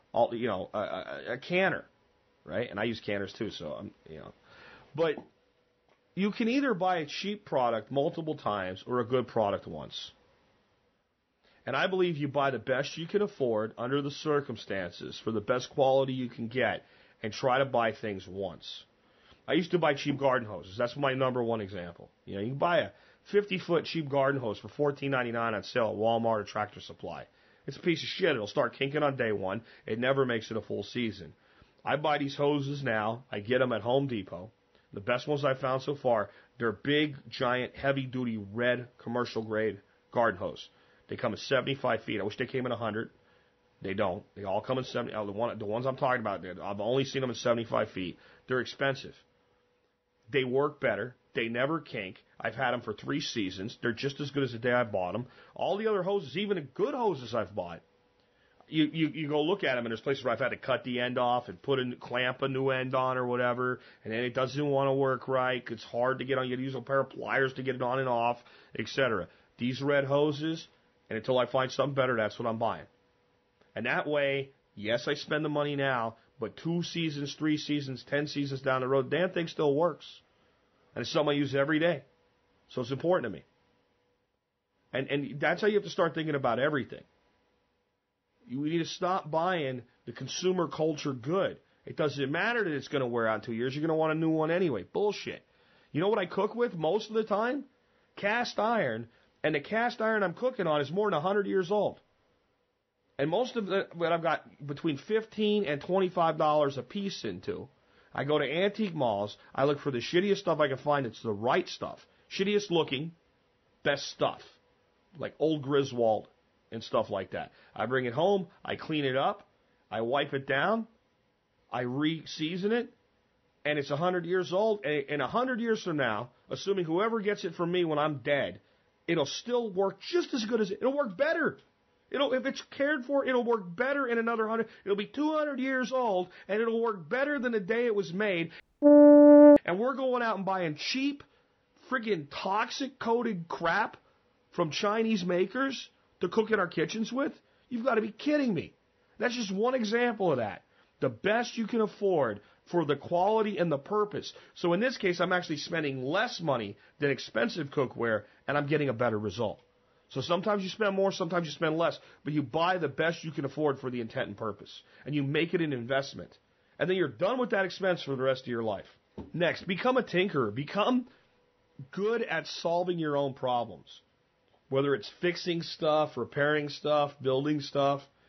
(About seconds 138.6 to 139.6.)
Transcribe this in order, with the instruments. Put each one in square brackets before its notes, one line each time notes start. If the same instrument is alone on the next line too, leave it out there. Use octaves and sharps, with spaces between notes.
[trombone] D4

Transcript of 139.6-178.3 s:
And we're going out and buying cheap, friggin' toxic coated crap from Chinese makers to cook in our kitchens with. You've got to be kidding me. That's just one example of that. The best you can afford for the quality and the purpose. So in this case, I'm actually spending less money than expensive cookware, and I'm getting a better result. So sometimes you spend more, sometimes you spend less, but you buy the best you can afford for the intent and purpose. And you make it an investment. And then you're done with that expense for the rest of your life. Next, become a tinkerer. Become good at solving your own problems. Whether it's fixing stuff, repairing stuff, building stuff.